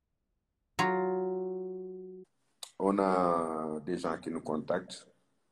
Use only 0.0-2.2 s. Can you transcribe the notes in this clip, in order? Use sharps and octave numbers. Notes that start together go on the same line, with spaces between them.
F#3 F4 F5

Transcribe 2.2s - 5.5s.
on a des gens qui nous contactent.